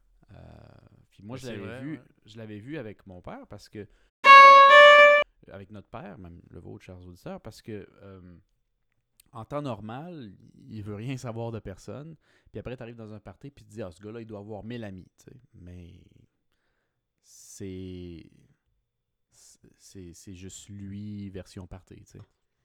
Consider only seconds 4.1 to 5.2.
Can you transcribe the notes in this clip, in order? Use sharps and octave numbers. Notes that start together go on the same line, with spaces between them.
C#5
D5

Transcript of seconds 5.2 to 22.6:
avec notre père, même le vôtre, chers auditeurs, parce que euh, en temps normal, il veut rien savoir de personne. Puis après, tu arrives dans un party puis tu te dis, ah, ce gars-là, il doit avoir 1000 amis, tu sais. Mais c'est. C'est c'est juste lui, version party, tu sais.